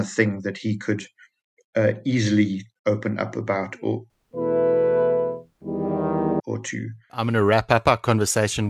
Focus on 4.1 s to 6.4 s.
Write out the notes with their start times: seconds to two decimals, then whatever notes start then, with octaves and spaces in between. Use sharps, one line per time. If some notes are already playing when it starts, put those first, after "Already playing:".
4.34 E2 B2 A3 E4 B4
5.63 E2 D#3 G3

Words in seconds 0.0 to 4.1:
thing that he could uh, easily open up about or